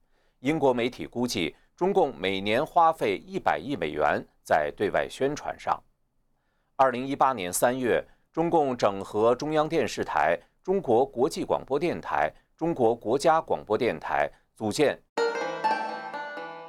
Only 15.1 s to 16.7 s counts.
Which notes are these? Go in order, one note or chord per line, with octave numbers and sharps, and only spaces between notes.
D4 A#4
C5
E3
A3 A5
G5
E3
D4
E3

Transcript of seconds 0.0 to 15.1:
英国媒体估计，中共每年花费一百亿美元在对外宣传上。二零一八年三月，中共整合中央电视台、中国国际广播电台、中国国家广播电台，组建。